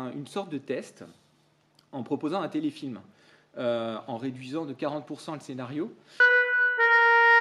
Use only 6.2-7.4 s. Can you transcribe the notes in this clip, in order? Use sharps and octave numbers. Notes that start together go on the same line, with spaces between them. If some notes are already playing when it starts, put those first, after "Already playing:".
Already playing: B4
A#4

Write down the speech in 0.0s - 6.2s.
une sorte de test en proposant un téléfilm, euh, en réduisant de 40% le scénario.